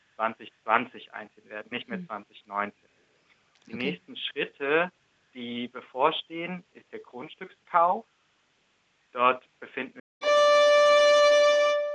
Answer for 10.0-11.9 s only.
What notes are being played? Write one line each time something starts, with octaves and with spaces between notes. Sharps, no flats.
D5 D6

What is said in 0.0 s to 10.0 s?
2020 einziehen werden, nicht mehr 2019. Die okay. nächsten Schritte, die bevorstehen, ist der Grundstückskauf. Dort befinden